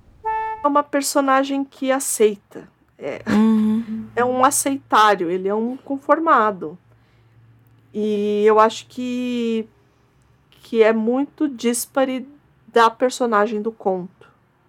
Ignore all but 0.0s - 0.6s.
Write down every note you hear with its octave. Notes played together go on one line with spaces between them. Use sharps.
A4